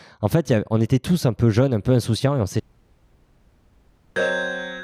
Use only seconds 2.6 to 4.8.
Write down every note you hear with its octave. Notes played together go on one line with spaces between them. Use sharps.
F#3 C4 A#4 C5 D#5 G6 G#6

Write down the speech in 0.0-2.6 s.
En fait, y on était tous un peu jeunes, un peu insouciants et on s'est